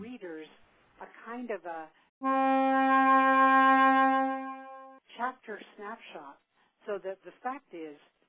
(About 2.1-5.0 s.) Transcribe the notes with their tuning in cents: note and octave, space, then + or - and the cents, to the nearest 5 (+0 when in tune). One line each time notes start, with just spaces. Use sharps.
C4 +30